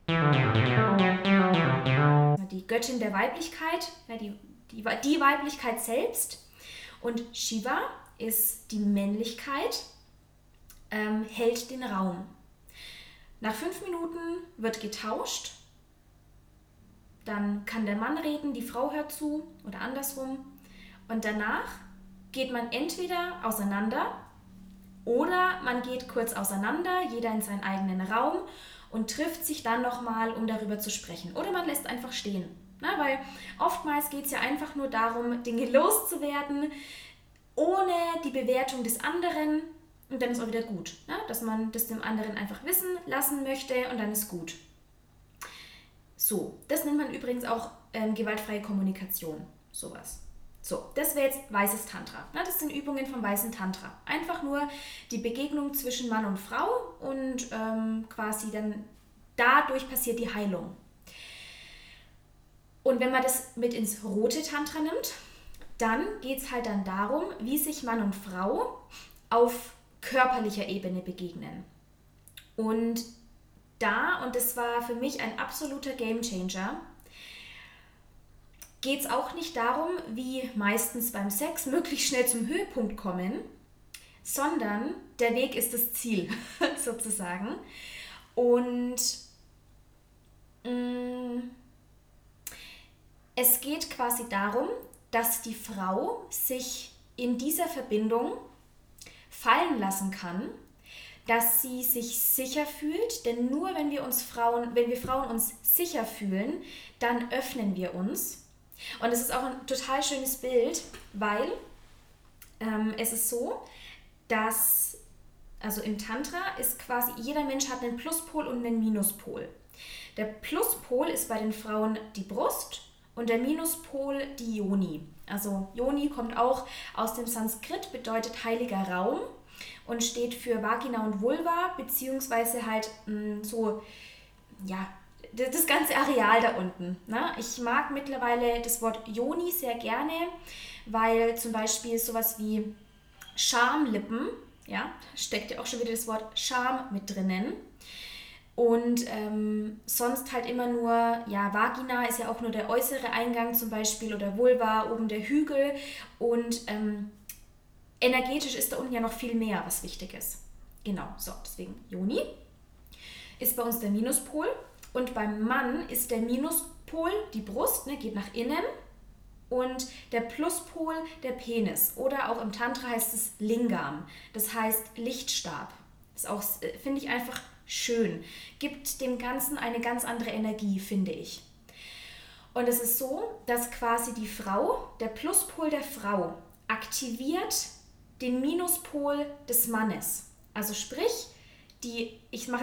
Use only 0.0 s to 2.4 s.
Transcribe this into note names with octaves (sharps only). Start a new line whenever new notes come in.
E3
D3
C3
A2
A2
C3
B2
A3
G3
F#3
G3
F#3
E3
C3
C3
D3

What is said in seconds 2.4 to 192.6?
mal, die Göttin der Weiblichkeit, ja, die, die, die Weiblichkeit selbst. Und Shiva ist die Männlichkeit, ähm, hält den Raum. Nach fünf Minuten wird getauscht. Dann kann der Mann reden, die Frau hört zu oder andersrum. Und danach geht man entweder auseinander oder man geht kurz auseinander, jeder in seinen eigenen Raum und trifft sich dann nochmal, um darüber zu sprechen. Oder man lässt einfach stehen. Na, weil oftmals geht es ja einfach nur darum, Dinge loszuwerden, ohne die Bewertung des anderen. Und dann ist auch wieder gut, ne? dass man das dem anderen einfach wissen lassen möchte und dann ist gut. So, das nennt man übrigens auch ähm, gewaltfreie Kommunikation, sowas. So, das wäre jetzt weißes Tantra. Ne? Das sind Übungen vom weißen Tantra. Einfach nur die Begegnung zwischen Mann und Frau und ähm, quasi dann dadurch passiert die Heilung. Und wenn man das mit ins rote Tantra nimmt, dann geht es halt dann darum, wie sich Mann und Frau auf körperlicher Ebene begegnen. Und da, und das war für mich ein absoluter Gamechanger, geht es auch nicht darum, wie meistens beim Sex möglichst schnell zum Höhepunkt kommen, sondern der Weg ist das Ziel sozusagen. Und mh, mm, es geht quasi darum, dass die Frau sich in dieser Verbindung fallen lassen kann, dass sie sich sicher fühlt, denn nur wenn wir uns Frauen, wenn wir Frauen uns sicher fühlen, dann öffnen wir uns. Und es ist auch ein total schönes Bild, weil ähm, es ist so, dass also im Tantra ist quasi jeder Mensch hat einen Pluspol und einen Minuspol. Der Pluspol ist bei den Frauen die Brust und der Minuspol die Yoni. Also Yoni kommt auch aus dem Sanskrit, bedeutet heiliger Raum und steht für Vagina und Vulva, beziehungsweise halt mh, mm, so, ja, das ganze Areal da unten. Ne? Ich mag mittlerweile das Wort Yoni sehr gerne, weil zum Beispiel sowas wie Schamlippen, ja, steckt ja auch schon wieder das Wort Scham mit drinnen. Und ähm, sonst halt immer nur, ja, Vagina ist ja auch nur der äußere Eingang zum Beispiel oder Vulva, oben der Hügel. Und ähm, energetisch ist da unten ja noch viel mehr, was wichtig ist. Genau, so, deswegen Joni ist bei uns der Minuspol. Und beim Mann ist der Minuspol die Brust, ne, geht nach innen. Und der Pluspol der Penis. Oder auch im Tantra heißt es Lingam. Das heißt Lichtstab. Das auch, äh, finde ich einfach schön. Gibt dem Ganzen eine ganz andere Energie, finde ich. Und es ist so, dass quasi die Frau, der Pluspol der Frau, aktiviert den Minuspol des Mannes. Also sprich, die, ich mache